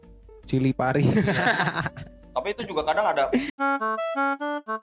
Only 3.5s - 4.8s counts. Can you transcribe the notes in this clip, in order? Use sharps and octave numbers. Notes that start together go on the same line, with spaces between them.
C#4
A3
E5
C#4
D4
A3